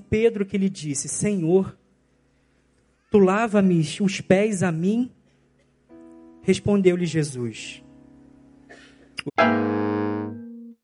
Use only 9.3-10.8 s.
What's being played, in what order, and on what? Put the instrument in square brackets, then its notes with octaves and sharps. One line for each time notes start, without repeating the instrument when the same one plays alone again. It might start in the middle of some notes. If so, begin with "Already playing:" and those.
[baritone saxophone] G#2 [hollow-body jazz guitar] A#3 B4 F5 [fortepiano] E5 G5 G#5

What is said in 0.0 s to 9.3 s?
Pedro, que lhe disse: Senhor, tu lava-me os pés a mim? Respondeu-lhe Jesus: o